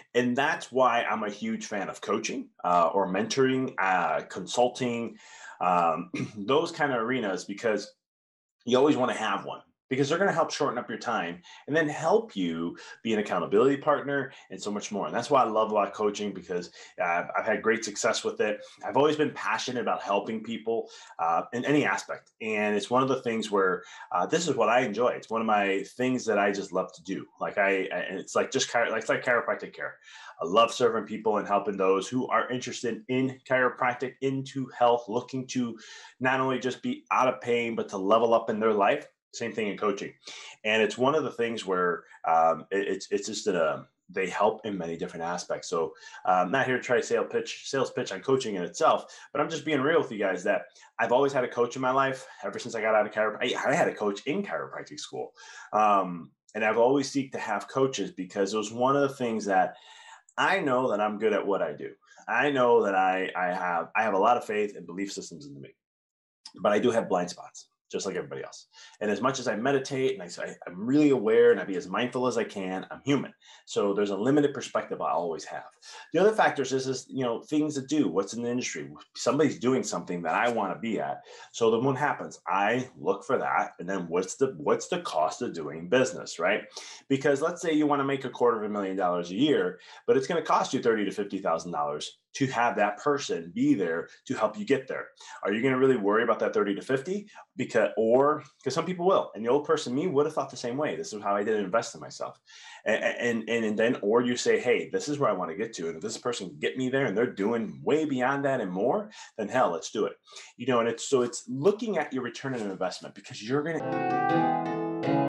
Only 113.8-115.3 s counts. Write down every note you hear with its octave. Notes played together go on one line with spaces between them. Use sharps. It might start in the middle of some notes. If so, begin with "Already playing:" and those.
Already playing: C3 E3 A3
F#4
G4
E3 G#3 B3 G#4
A4
C#3 E3 G#3